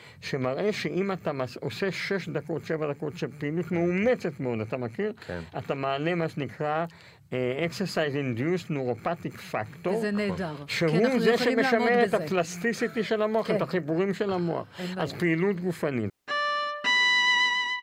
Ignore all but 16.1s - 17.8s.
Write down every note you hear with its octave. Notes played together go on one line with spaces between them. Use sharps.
D5
B5